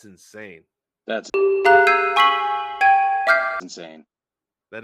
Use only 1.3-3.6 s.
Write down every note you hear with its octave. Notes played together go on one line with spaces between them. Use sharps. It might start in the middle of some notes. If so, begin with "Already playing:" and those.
G4
G4 G#4 F5 A#5 F#6
E6 G6 G#6 C7 D#7
G#5 C#6 E6 B6 C7 F#7
G5 G#6 D#7
E5 D6 F6 G6 C7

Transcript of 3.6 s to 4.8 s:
insane. That